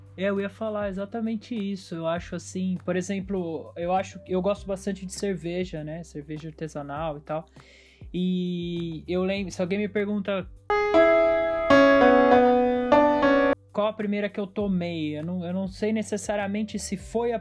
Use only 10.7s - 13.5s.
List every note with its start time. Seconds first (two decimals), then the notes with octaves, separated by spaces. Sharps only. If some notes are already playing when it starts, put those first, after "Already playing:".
Already playing: G#4
10.94 E4
11.70 C#4
12.01 B3
12.31 B3
12.92 D4
13.22 C#4